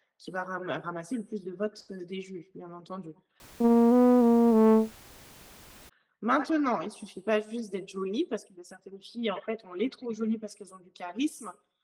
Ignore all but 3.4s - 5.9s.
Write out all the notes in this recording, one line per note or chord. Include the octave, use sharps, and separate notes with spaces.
A#3
B3
A#3
A3